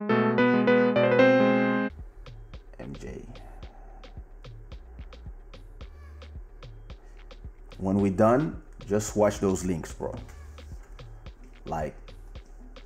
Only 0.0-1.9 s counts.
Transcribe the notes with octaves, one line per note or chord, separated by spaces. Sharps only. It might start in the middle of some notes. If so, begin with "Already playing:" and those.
Already playing: G#3
B2 A3 A4
B3 B4
G#3
B3 B4
B2 D5
C5
B4
C4 C5
G#3